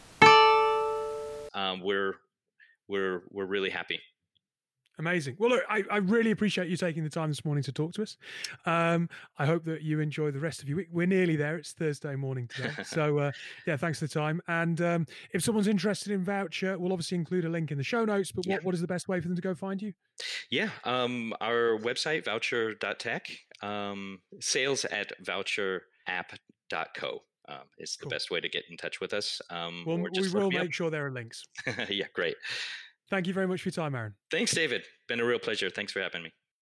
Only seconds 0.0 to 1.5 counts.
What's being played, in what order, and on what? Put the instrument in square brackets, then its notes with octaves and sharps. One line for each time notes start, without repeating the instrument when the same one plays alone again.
[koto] A4 D5